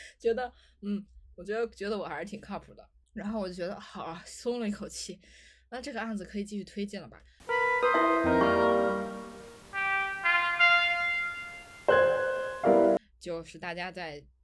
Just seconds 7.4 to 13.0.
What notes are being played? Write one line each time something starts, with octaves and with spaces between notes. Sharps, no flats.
A#4 B4
B4 C5 D#6
E4 E5
F2 C4 D#4 A#4
G3 A#3 C#6 F6
G4
F4
F5
C5 F#6 G#6
G3 B3 E4 A#4 D5 F5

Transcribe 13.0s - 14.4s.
就是大家再